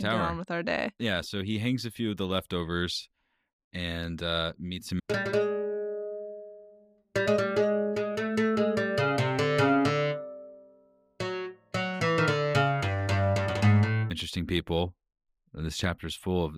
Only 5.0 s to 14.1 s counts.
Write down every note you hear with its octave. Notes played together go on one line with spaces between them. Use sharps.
G#3
G3
G3
G#3
G3
G#3
G3
G#3
G#3
A3
A3
G#3
G3
C#3
C3
D3
C#3
D3
F#3
F#3
E3
D#3
D3
C#3
G2
G2
G2
F#2
G2
G#2
A2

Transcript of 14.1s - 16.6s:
interesting people. This chapter is full of